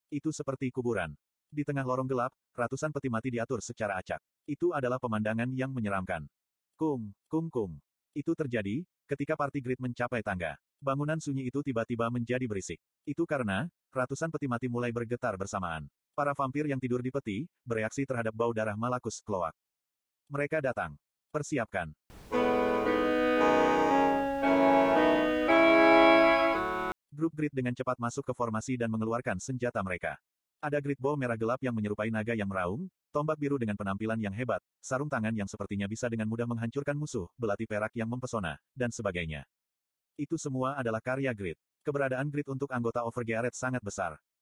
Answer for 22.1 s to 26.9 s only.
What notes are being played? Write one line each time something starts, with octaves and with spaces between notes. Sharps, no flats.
A2 G#3 B3
B3 D#4
F#2 D#3 G#3
C#4
F#2 E3 A3 C#4
B3 D#4
C#3 G#3 C#4 E4
A2 F#3 A3